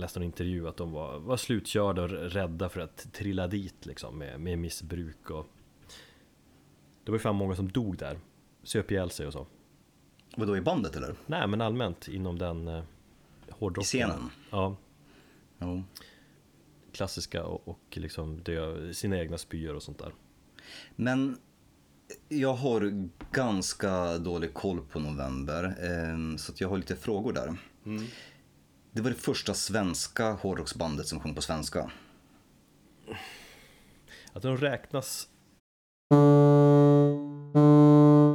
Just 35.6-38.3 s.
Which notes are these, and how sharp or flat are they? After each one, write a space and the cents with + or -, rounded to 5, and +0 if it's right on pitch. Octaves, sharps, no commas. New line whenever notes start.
D3 -25
D3 +15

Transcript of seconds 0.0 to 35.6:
läste en intervju att de var, var slutkörda och rädda för att trilla dit liksom med, med missbruk och Det var ju fan många som dog där. Söp ihjäl sig och så. Vadå, i bandet eller? Nej, men allmänt inom den eh, hårdrocken. I scenen? Ja, Jo. klassiska och, och liksom dö, sina egna spyor och sånt där. Men jag har ganska dålig koll på november, eh, så att jag har lite frågor där. Det var det första svenska hårdrocksbandet som sjöng på svenska. Att de räknas